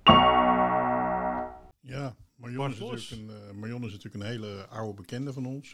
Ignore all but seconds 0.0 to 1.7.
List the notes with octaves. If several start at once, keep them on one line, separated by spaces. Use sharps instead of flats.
B1 C#6 F7